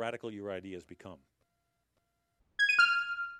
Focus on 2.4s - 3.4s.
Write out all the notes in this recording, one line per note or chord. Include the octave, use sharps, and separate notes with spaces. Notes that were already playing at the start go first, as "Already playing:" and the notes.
G#6
D#7
F6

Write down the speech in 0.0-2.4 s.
radical your ideas become.